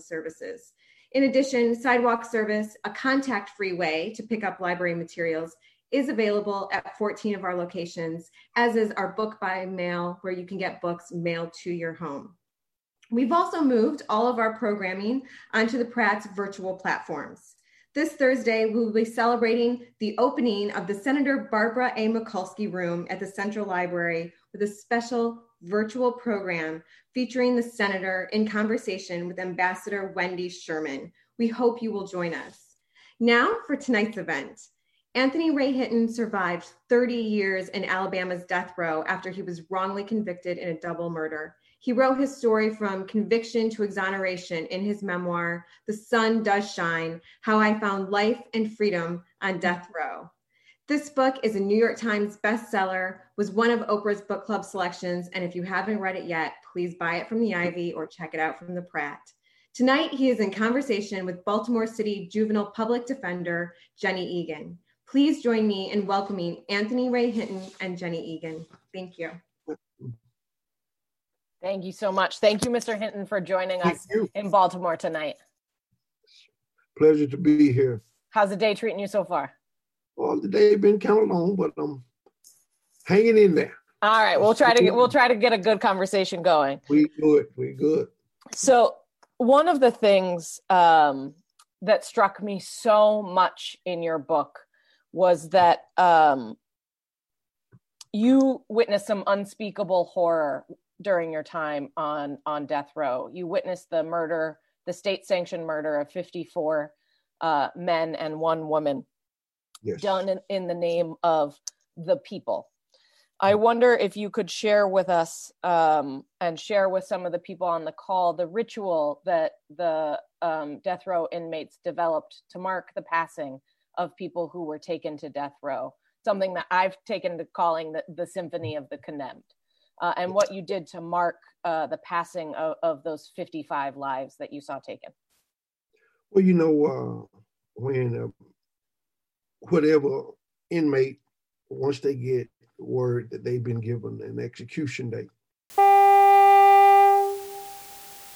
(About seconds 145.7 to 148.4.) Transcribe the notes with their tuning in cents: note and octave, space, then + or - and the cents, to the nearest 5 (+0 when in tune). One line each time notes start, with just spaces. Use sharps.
G4 +25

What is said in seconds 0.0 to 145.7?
services. In addition, sidewalk service, a contact free way to pick up library materials, is available at 14 of our locations, as is our book by mail, where you can get books mailed to your home. We've also moved all of our programming onto the Pratt's virtual platforms. This Thursday, we will be celebrating the opening of the Senator Barbara A. Mikulski Room at the Central Library with a special virtual program featuring the Senator in conversation with Ambassador Wendy Sherman. We hope you will join us. Now for tonight's event. Anthony Ray Hinton survived 30 years in Alabama's death row after he was wrongly convicted in a double murder. He wrote his story from conviction to exoneration in his memoir, The Sun Does Shine How I Found Life and Freedom on Death Row. This book is a New York Times bestseller, was one of Oprah's book club selections, and if you haven't read it yet, please buy it from the Ivy or check it out from the Pratt. Tonight, he is in conversation with Baltimore City Juvenile Public Defender Jenny Egan. Please join me in welcoming Anthony Ray Hinton and Jenny Egan. Thank you. Thank you so much. Thank you, Mr. Hinton, for joining us in Baltimore tonight. Pleasure to be here. How's the day treating you so far? Well, the day been kind of long, but I'm hanging in there. All right, we'll try to get, we'll try to get a good conversation going. We good. We good. So one of the things um, that struck me so much in your book was that um, you witnessed some unspeakable horror during your time on on death row. You witnessed the murder, the state-sanctioned murder of 54 uh, men and one woman yes. done in, in the name of the people. I wonder if you could share with us um, and share with some of the people on the call the ritual that the um, death row inmates developed to mark the passing of people who were taken to death row, something that I've taken to calling the, the Symphony of the Condemned, uh, and what you did to mark uh, the passing of, of, those 55 lives that you saw taken. Well, you know, uh, when uh, whatever inmate, once they get word that they've been given an execution date,